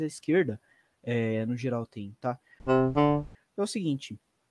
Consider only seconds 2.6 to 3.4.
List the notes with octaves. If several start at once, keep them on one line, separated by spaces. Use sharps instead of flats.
C3
D3